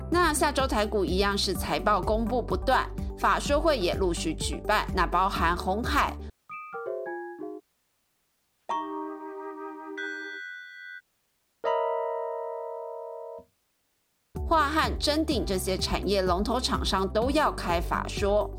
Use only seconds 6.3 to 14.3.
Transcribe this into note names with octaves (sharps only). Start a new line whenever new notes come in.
D#6 D7 E7
A#4 G5 D6 F6
F#4 G#4 C5 C#5 E5
F4 G#5 G#6
D#4 F#4 G#4 F5
D#4 G4 E5 A#5 C#6
F#6 G6 B6
A#4 C#5 D#5 E5 A#5 B5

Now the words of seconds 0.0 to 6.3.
那下周台股一样是财报公布不断，法说会也陆续举办，那包含红海。